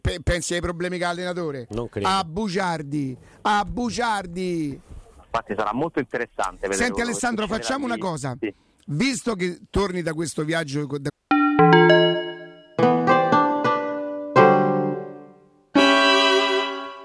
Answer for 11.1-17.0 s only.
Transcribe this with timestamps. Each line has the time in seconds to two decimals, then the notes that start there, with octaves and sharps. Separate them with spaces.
11.31 D4
11.59 E3
11.73 F4
11.90 D#5
12.79 E3 B3
13.07 G4 C5 D5
13.32 D4
13.64 D4 B4
14.36 D3 F#3 G3 C5
15.75 C#4 G4 E5 B5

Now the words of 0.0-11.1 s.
pe- pensi ai problemi che ha l'allenatore. Non credo. A bugiardi, a bugiardi. Infatti sarà molto interessante Senti Alessandro, facciamo una cosa. Sì. Visto che torni da questo viaggio, da